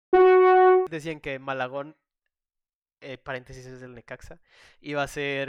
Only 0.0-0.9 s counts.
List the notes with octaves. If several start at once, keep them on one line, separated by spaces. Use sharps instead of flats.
F#4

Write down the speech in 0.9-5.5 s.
decían que Malagón, eh, paréntesis es del Necaxa, iba a ser